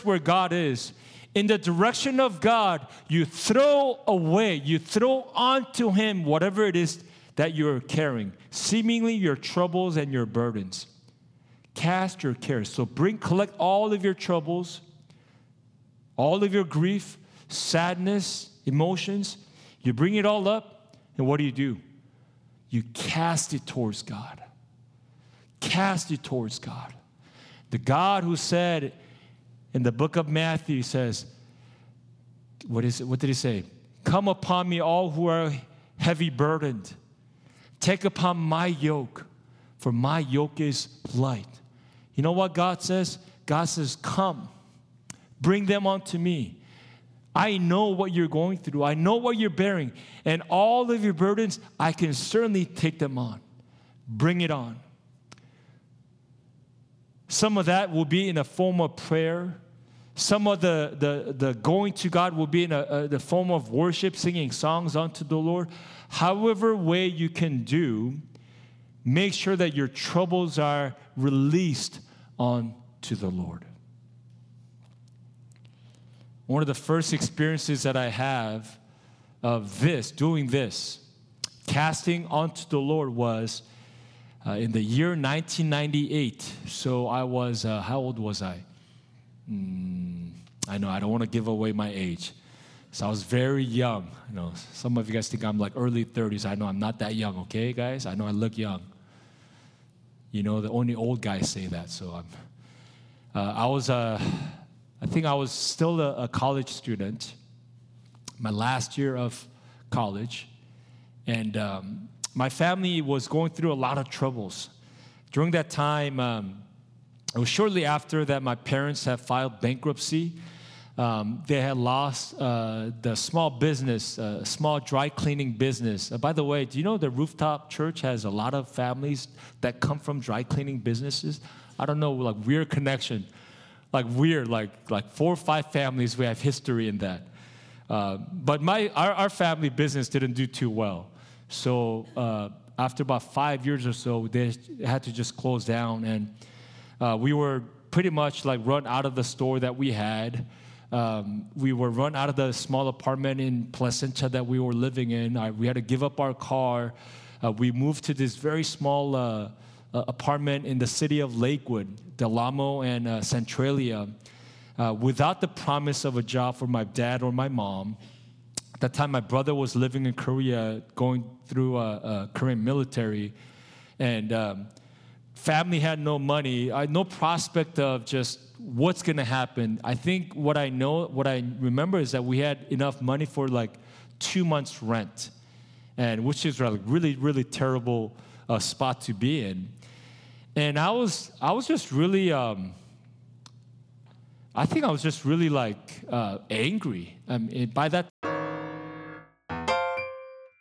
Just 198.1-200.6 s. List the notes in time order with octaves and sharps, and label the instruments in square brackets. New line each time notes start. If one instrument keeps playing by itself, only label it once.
[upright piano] A1 D#3 C#5
E2
[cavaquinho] C5 D6 [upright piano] F5 A5
[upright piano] D7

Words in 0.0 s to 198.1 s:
where God is. In the direction of God, you throw away, you throw onto Him whatever it is that you're carrying, seemingly your troubles and your burdens. Cast your cares. So bring, collect all of your troubles, all of your grief, sadness, emotions. You bring it all up, and what do you do? You cast it towards God. Cast it towards God. The God who said in the book of Matthew says, what is it? What did he say? Come upon me, all who are heavy burdened Take upon my yoke, for my yoke is light. You know what God says? God says, Come, bring them unto me. I know what you're going through, I know what you're bearing, and all of your burdens, I can certainly take them on. Bring it on. Some of that will be in a form of prayer. Some of the, the, the going to God will be in a, a, the form of worship, singing songs unto the Lord however way you can do, make sure that your troubles are released onto the Lord. One of the first experiences that I have of this, doing this, casting onto the Lord was uh, in the year 1998. So I was, uh, how old was I? Mm, I know, I don't want to give away my age. So I was very young. You know, some of you guys think I'm like early 30s. I know I'm not that young, okay, guys? I know I look young. You know, the only old guys say that. So I'm, uh, I was, uh, I think I was still a, a, college student, my last year of college. And um, my family was going through a lot of troubles. During that time, um, it was shortly after that my parents had filed bankruptcy um, they had lost uh, the small business, uh, small dry cleaning business. Uh, by the way, do you know the rooftop church has a lot of families that come from dry cleaning businesses? I don't know, like weird connection, like weird, like like four or five families. We have history in that. Uh, but my our, our, family business didn't do too well, so uh, after about five years or so, they had to just close down, and uh, we were pretty much like run out of the store that we had. Um, we were run out of the small apartment in Placentia that we were living in. I, we had to give up our car. Uh, we moved to this very small uh, uh, apartment in the city of Lakewood, Del Amo and uh, Centralia, uh, without the promise of a job for my dad or my mom. At that time, my brother was living in Korea, going through a Korean military, and um, family had no money. I no prospect of just what's going to happen. I think what I know, what I remember is that we had enough money for like two months' rent, and which is like really, really terrible uh, spot to be in. And I was, I was just really, um, I think I was just really like uh, angry. By that